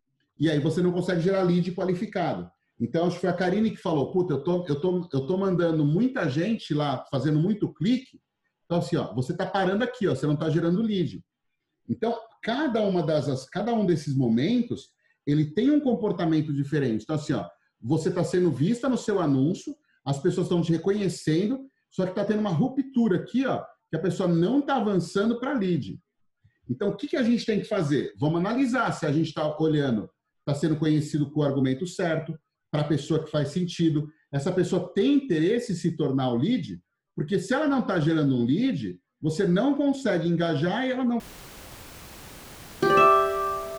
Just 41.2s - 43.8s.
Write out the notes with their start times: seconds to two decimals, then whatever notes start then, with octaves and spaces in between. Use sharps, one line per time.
42.82 G4
42.90 D5
42.97 E5